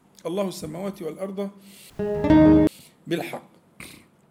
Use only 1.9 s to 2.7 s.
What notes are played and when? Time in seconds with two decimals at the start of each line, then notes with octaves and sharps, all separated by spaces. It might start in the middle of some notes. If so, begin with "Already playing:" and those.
1.99 G#3
2.15 D#2
2.24 D4
2.30 D#2 D#4
2.45 G#3